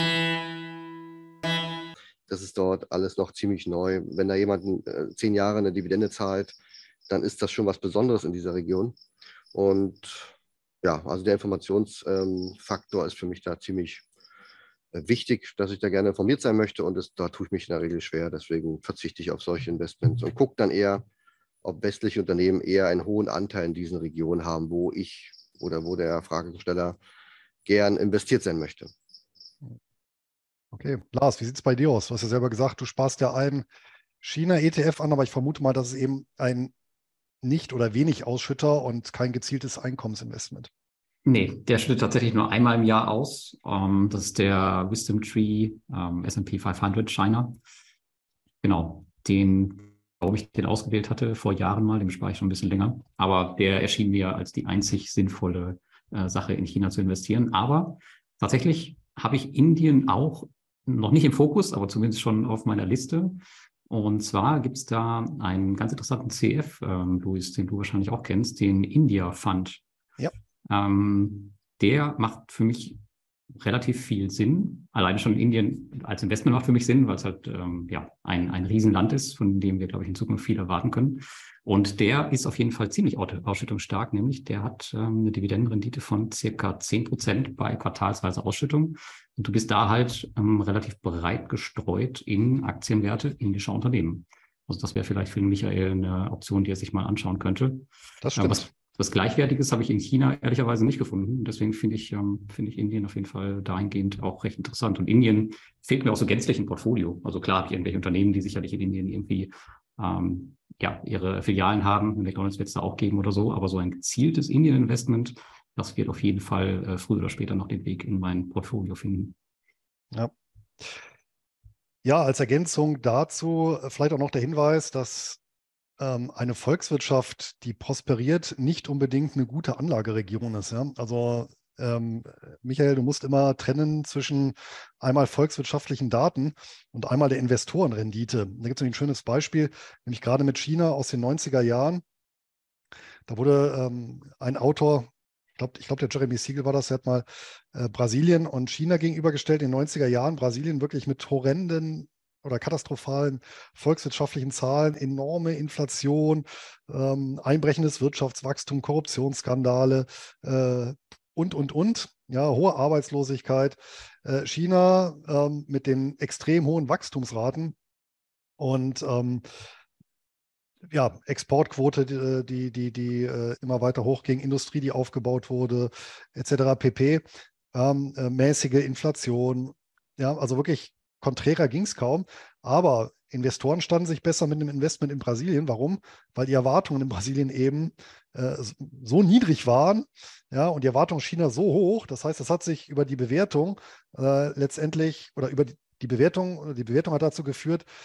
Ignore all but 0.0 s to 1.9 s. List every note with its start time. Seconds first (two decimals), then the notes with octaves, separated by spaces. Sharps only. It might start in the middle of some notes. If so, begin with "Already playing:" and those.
Already playing: E3
1.43 E3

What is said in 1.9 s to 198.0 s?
Das ist dort alles noch ziemlich neu. Wenn da jemand äh, zehn Jahre eine Dividende zahlt, dann ist das schon was Besonderes in dieser Region. Und ja, also der Informationsfaktor ähm, ist für mich da ziemlich äh, wichtig, dass ich da gerne informiert sein möchte und das, da tue ich mich in der Regel schwer. Deswegen verzichte ich auf solche Investments und gucke dann eher, ob westliche Unternehmen eher einen hohen Anteil in diesen Regionen haben, wo ich oder wo der Fragesteller gern investiert sein möchte. Okay, Lars, wie sieht es bei dir aus? Du hast ja selber gesagt, du sparst ja einen China-ETF an, aber ich vermute mal, dass es eben ein nicht oder wenig Ausschütter und kein gezieltes Einkommensinvestment. Nee, der schüttet tatsächlich nur einmal im Jahr aus. Ähm, das ist der Wisdom Tree ähm, S&P 500 China. Genau, den glaube ich, den ausgewählt hatte vor Jahren mal, den spare ich schon ein bisschen länger. Aber der erschien mir als die einzig sinnvolle äh, Sache in China zu investieren. Aber tatsächlich habe ich Indien auch noch nicht im Fokus, aber zumindest schon auf meiner Liste. Und zwar gibt es da einen ganz interessanten CF, ähm, Luis, den du wahrscheinlich auch kennst, den India Fund. Ja. Ähm, der macht für mich relativ viel Sinn. Alleine schon Indien als Investment macht für mich Sinn, weil es halt ähm, ja ein, ein Riesenland ist, von dem wir, glaube ich, in Zukunft viel erwarten können. Und der ist auf jeden Fall ziemlich ausschüttungsstark, nämlich der hat ähm, eine Dividendenrendite von circa zehn Prozent bei quartalsweise Ausschüttung. Und du bist da halt ähm, relativ breit gestreut in Aktienwerte indischer Unternehmen. Also das wäre vielleicht für Michael eine Option, die er sich mal anschauen könnte. Das stimmt. Was, was Gleichwertiges habe ich in China ehrlicherweise nicht gefunden. Deswegen finde ich, ähm, finde ich Indien auf jeden Fall dahingehend auch recht interessant. Und Indien fehlt mir auch so gänzlich im Portfolio. Also klar habe ich irgendwelche Unternehmen, die sicherlich in Indien irgendwie ähm, ja, ihre Filialen haben. McDonalds wird es da auch geben oder so. Aber so ein gezieltes Indien-Investment, das wird auf jeden Fall äh, früher oder später noch den Weg in mein Portfolio finden. Ja. Ja, als Ergänzung dazu äh, vielleicht auch noch der Hinweis, dass eine Volkswirtschaft, die prosperiert, nicht unbedingt eine gute Anlageregion ist. Ja? Also ähm, Michael, du musst immer trennen zwischen einmal volkswirtschaftlichen Daten und einmal der Investorenrendite. Da gibt es ein schönes Beispiel, nämlich gerade mit China aus den 90er Jahren. Da wurde ähm, ein Autor, ich glaube, glaub, der Jeremy Siegel war das, der hat mal äh, Brasilien und China gegenübergestellt in den 90er Jahren. Brasilien wirklich mit horrenden oder katastrophalen volkswirtschaftlichen Zahlen, enorme Inflation, ähm, einbrechendes Wirtschaftswachstum, Korruptionsskandale äh, und, und, und. Ja, hohe Arbeitslosigkeit. Äh, China ähm, mit den extrem hohen Wachstumsraten und ähm, ja, Exportquote, die, die, die, die äh, immer weiter hochging, Industrie, die aufgebaut wurde, etc. pp. Ähm, äh, mäßige Inflation. Ja, also wirklich konträrer ging es kaum. Aber Investoren standen sich besser mit einem Investment in Brasilien. Warum? Weil die Erwartungen in Brasilien eben äh, so niedrig waren, ja, und die Erwartungen China so hoch. Das heißt, es hat sich über die Bewertung äh, letztendlich oder über die, die Bewertung, die Bewertung hat dazu geführt,